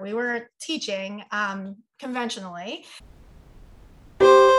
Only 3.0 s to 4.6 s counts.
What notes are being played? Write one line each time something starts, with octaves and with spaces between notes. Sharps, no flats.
G4 C5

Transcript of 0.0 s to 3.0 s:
We weren't teaching um, conventionally.